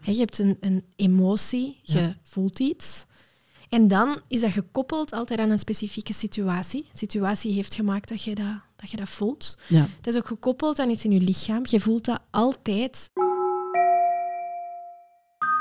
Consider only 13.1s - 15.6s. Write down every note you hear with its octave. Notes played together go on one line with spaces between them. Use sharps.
F#4 G#5 E6
F5 D7
D#6 G6